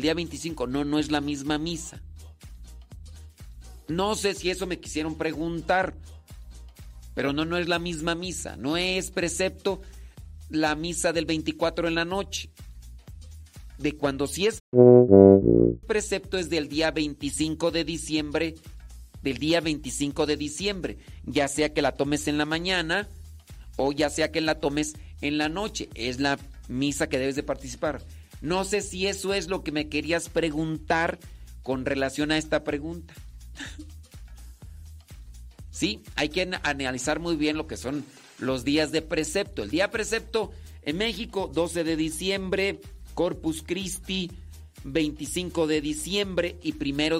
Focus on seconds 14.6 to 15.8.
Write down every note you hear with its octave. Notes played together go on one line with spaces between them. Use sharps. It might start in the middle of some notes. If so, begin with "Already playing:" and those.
B2
G2
A#1